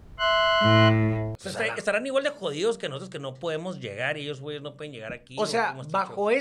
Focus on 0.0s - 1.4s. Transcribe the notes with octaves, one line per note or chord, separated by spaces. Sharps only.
E5 C6 F#6
A2